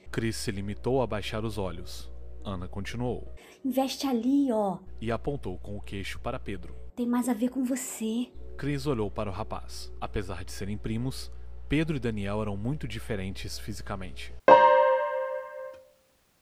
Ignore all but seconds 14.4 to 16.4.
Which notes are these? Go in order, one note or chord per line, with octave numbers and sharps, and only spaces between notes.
C5 D5 A#5